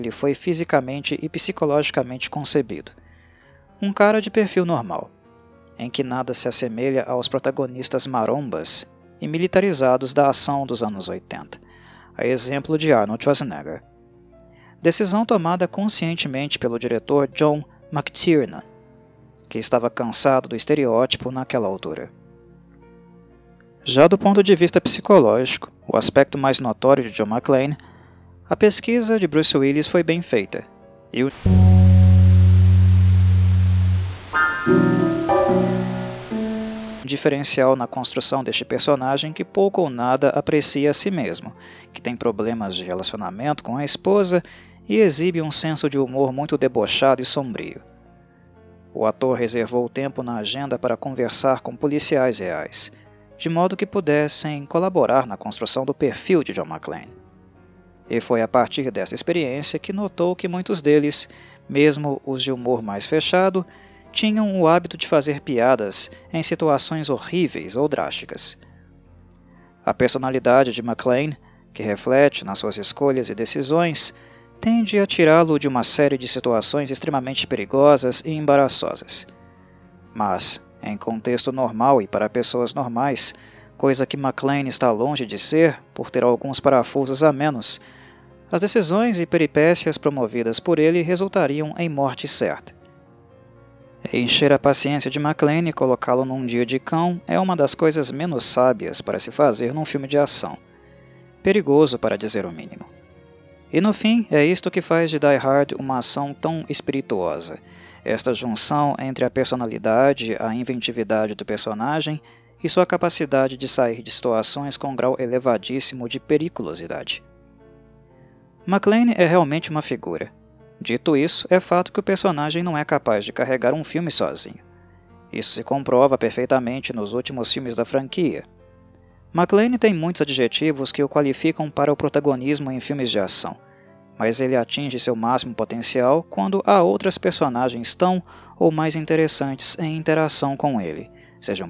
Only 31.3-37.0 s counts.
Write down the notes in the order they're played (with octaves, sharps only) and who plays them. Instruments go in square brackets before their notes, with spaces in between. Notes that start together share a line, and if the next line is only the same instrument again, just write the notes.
[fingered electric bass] F#2 F#3
[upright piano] C6 D#6 F6 G6 A6
B2 E3 F#3 D4
E4
F4 F#4 C#5 D5 G5 B5
B1
A3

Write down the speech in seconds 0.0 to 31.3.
ele foi fisicamente e psicologicamente concebido. Um cara de perfil normal em que nada se assemelha aos protagonistas marombas e militarizados da ação dos anos 80, a exemplo de Arnold Schwarzenegger. Decisão tomada conscientemente pelo diretor John McTiernan, que estava cansado do estereótipo naquela altura. Já do ponto de vista psicológico, o aspecto mais notório de John McClane, a pesquisa de Bruce Willis foi bem feita e um